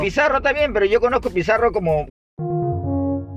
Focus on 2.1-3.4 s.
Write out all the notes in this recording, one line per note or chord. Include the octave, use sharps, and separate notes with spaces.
D#3 F4
D#3
C#3
F#2
F#2 C#4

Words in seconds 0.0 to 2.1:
Pizarro también, pero yo conozco Pizarro como,